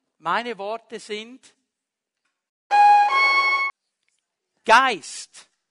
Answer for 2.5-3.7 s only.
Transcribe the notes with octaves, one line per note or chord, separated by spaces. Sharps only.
G#5
C#6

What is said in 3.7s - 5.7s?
Geist